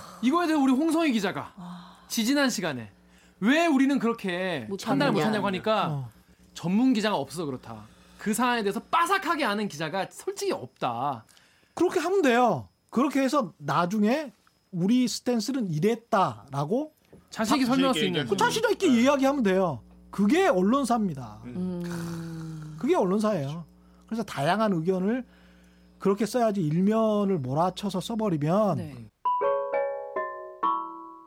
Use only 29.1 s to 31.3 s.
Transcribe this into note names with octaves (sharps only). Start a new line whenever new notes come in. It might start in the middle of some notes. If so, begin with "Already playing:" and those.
B5
G#4 B4 C#5 A5 C#6
B4 C#5 D#5 G#5
F#4 D#5
E4 B5 C#6 E6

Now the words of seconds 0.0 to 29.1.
이거에 대해 우리 홍성희 기자가 지지난 시간에 왜 우리는 그렇게. 판단을 못하냐고 하니까 어. 전문 기자가 없어 그렇다. 그 사안에 대해서 빠삭하게 아는 기자가 솔직히 없다. 그렇게 하면 돼요. 그렇게 해서 나중에 우리 스탠스는 이랬다라고 자신 있게 자- 설명할 수 있는. 자신 있게 이야기하면 돼요. 그게 언론사입니다. 음, 그게 언론사예요. 그래서 다양한 의견을 그렇게 써야지 일면을 몰아쳐서 써버리면 네.